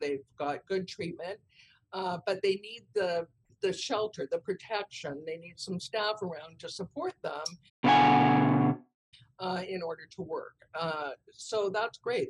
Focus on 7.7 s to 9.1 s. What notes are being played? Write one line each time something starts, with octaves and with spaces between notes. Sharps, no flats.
B2 D3 B3 E4 F#5 G#5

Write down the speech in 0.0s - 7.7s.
They've got good treatment, uh, but they need the the shelter, the protection. They need some staff around to support them